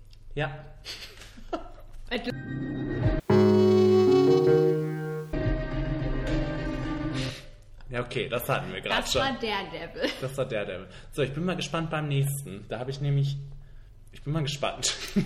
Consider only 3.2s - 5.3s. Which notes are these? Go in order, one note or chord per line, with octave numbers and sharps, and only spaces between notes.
G#2 F#4
C#3
D#3
D#3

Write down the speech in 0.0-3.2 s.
Ja.